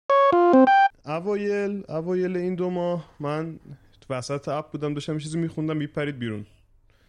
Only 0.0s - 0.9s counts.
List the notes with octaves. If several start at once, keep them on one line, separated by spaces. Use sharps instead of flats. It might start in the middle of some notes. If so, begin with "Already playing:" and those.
C#5
F4
C4
G5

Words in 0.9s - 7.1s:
اوایل اوایل این دو ماه من تو وسط اپ بودم داشتم چیزی میخوندم میپرید بیرون.